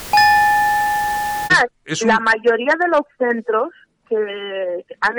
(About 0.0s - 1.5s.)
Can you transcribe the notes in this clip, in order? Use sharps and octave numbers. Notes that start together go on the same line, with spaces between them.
G#5 A6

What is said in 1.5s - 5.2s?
Es, la mayoría de los centros, que